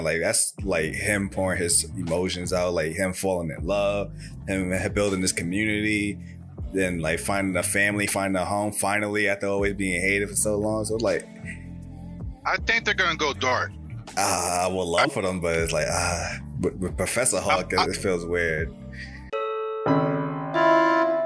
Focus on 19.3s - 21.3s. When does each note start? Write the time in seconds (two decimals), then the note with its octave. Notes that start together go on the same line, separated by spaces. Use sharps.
19.33 A4 C#5 E6
19.86 G#1 C#3 B5
20.54 E4 F4 D#5 E5
20.90 E5